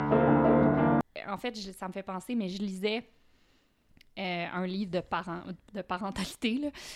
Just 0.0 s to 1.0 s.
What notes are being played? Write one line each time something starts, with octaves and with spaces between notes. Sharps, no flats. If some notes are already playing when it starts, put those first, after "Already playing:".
Already playing: D2
D3 F3 A#3 E4
D2
D3 F3 A#3 E4
G1
E3 A#3 D4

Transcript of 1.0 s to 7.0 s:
En fait, je- ça me fait penser, mais je lisais euh, un livre de, parent, de parentalité, là.